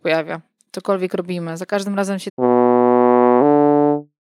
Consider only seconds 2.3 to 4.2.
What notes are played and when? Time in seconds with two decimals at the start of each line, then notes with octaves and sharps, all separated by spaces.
2.40 B2
3.42 D3